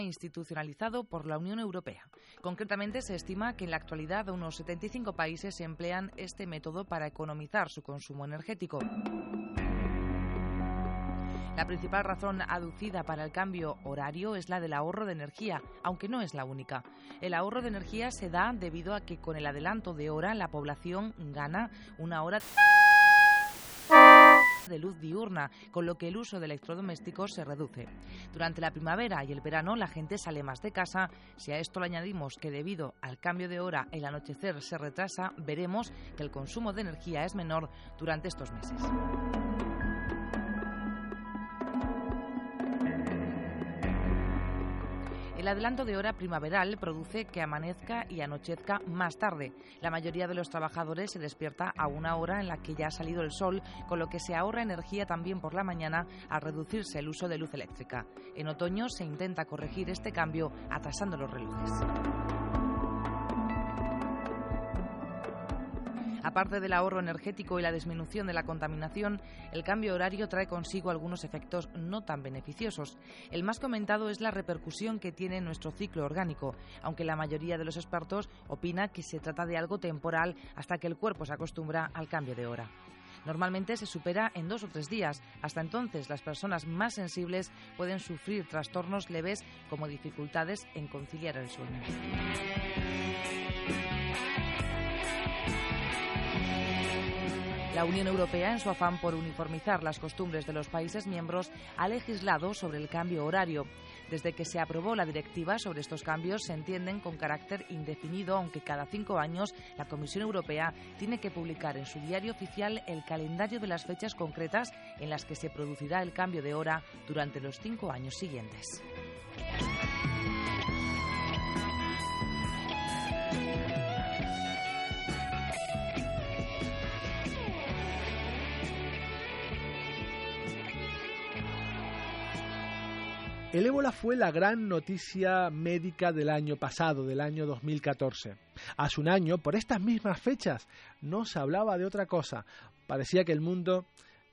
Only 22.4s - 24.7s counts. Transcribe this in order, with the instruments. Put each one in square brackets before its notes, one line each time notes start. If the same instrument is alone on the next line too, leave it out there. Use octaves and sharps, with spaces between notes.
[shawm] G#5
[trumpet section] C4 D#4 D5 [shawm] B5